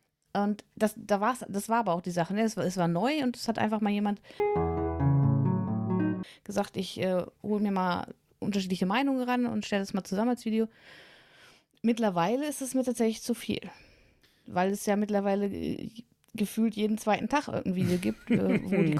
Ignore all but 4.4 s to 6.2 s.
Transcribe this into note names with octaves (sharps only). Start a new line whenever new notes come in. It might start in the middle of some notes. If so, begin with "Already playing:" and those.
Already playing: G#4
E2
E3
C#3
A2
F#3
A2
F#3
D#4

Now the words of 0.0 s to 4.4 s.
Und das, da war's, das war aber auch die Sache. Ne? Es, war, es war neu und es hat einfach mal jemand